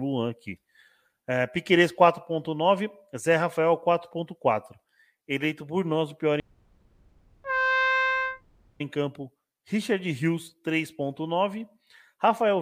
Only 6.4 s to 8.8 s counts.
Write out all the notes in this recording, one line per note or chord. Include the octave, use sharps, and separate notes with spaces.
C5